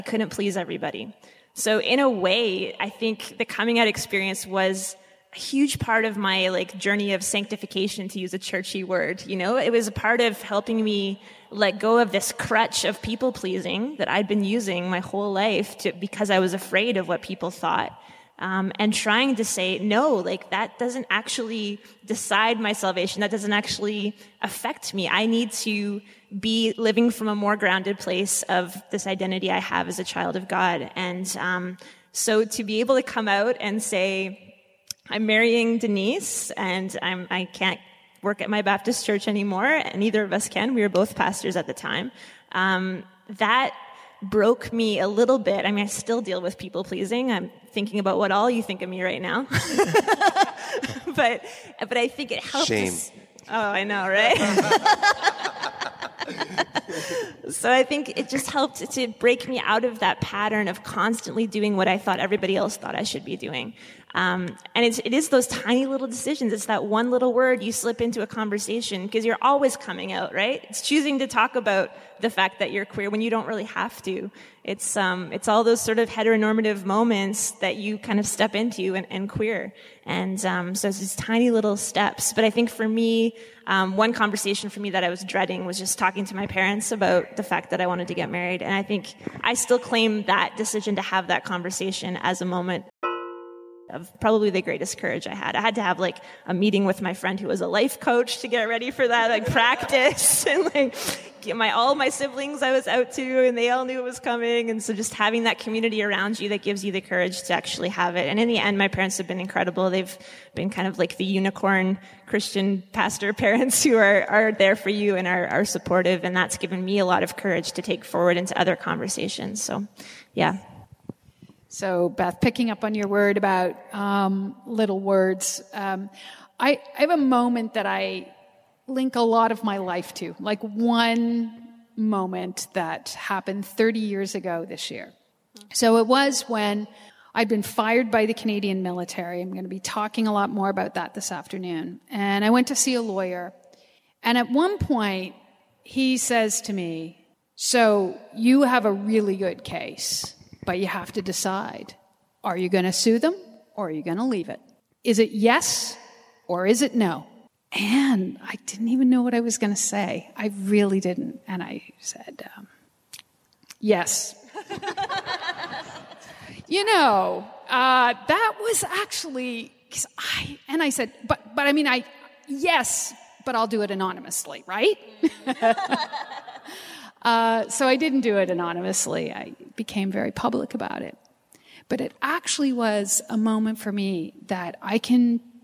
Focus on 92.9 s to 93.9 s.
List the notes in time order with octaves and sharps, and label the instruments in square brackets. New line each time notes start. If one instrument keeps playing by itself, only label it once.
[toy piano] F4 A#4 C5 A5 C6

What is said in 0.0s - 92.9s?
I couldn't please everybody. So in a way, I think the coming out experience was a huge part of my like journey of sanctification, to use a churchy word. You know, it was a part of helping me let go of this crutch of people pleasing that I'd been using my whole life to, because I was afraid of what people thought um, and trying to say no like that doesn't actually decide my salvation. That doesn't actually affect me. I need to be living from a more grounded place of this identity i have as a child of god. And um, so to be able to come out and say i'm marrying denise and I'm, i can't work at my baptist church anymore and neither of us can. We were both pastors at the time. Um, that broke me a little bit. I mean, I still deal with people pleasing. I'm thinking about what all you think of me right now. but, but I think it helps. Shame. Oh, I know, right? so I think it just helped to break me out of that pattern of constantly doing what I thought everybody else thought I should be doing. Um, and it's, it is those tiny little decisions. It's that one little word you slip into a conversation because you're always coming out, right? It's choosing to talk about the fact that you're queer when you don't really have to. It's, um, it's all those sort of heteronormative moments that you kind of step into and, and queer. And, um, so it's these tiny little steps. But I think for me, um, one conversation for me that I was dreading was just talking to my parents about the fact that I wanted to get married. And I think I still claim that decision to have that conversation as a moment